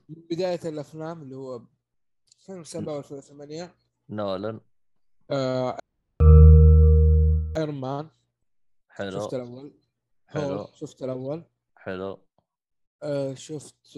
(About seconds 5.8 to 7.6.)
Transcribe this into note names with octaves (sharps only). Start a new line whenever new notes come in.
D#2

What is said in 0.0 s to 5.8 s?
بداية الأفلام اللي هو 2007 و 2008 نولن آه